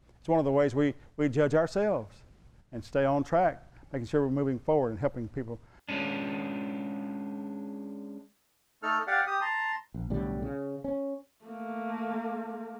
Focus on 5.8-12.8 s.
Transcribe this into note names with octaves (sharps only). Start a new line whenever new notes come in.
G#3 C#4 D4
A3 D#4 A4 F6
G4 D5 F5 F#5
G4 D#6
A5 A#5 C6
A#1
B1 A2 D3 G3
C#3
C#4
A3 A#3